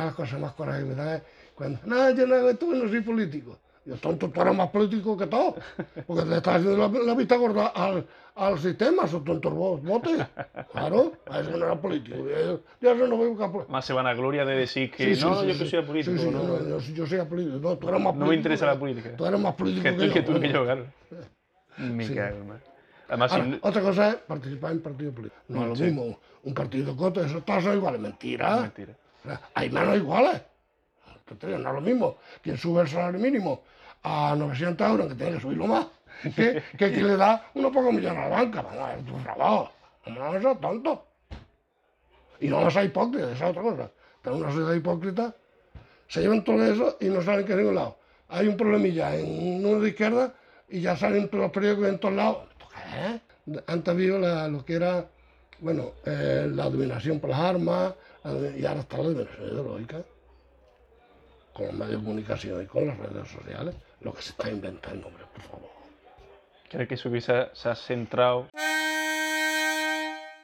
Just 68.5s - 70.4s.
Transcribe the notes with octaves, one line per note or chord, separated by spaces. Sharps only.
D#4 G5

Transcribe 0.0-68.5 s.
de las cosas más coraje que me da es cuando, no, yo no esto, no soy político. Yo, tonto, tú eres más político que todo, porque le estás haciendo la, la vista gorda al, al sistema, esos tontos vos- votes. Claro, a eso no era político. Yo eso no voy a buscar político. Más se van a gloria de decir que Sí, no, sí, yo sí. que soy político, sí, no, yo, yo, soy político. No, tú eres más No me político interesa que- la política. Tú eres más político que tú, que tú, que yo, claro. Me cago, man. Además, Ahora, si- otra cosa es participar en partidos políticos. No es lo mismo. Un partido coto, eso todos son iguales. Mentira. es mentira. Hay menos iguales. No es lo mismo. Quien sube el salario mínimo a 900 euros, que tiene que subirlo más, que, que le da unos pocos millones a la banca. Vamos a ver tu trabajo. No ser tontos. Y no vamos a ser hipócritas, esa es otra cosa. Tenemos una sociedad hipócrita, se llevan todo eso y no salen que ningún lado. Hay un problemilla en uno de izquierda y ya salen los periódicos en todos lados. ¿Esto qué es? Antes había lo que era, bueno, eh, la dominación por las armas, y ahora está la dominación ideológica. Con los medios de comunicación y con las redes sociales, lo que se está inventando, hombre, por favor. Creo que eso quizás se ha centrado, o